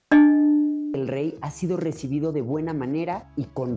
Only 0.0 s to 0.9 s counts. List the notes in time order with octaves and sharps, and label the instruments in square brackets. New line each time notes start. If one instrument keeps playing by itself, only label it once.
[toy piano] D4 D#5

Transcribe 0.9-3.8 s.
el rey ha sido recibido de buena manera y con